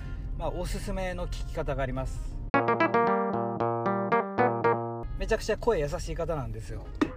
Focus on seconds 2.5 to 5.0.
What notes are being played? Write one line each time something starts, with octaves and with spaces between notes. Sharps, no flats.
A#2 C#4
A#3
G3 E4
A#3
G3
A#2
A#2
G3
G3 A#3
A#2 B3
A#2 A#3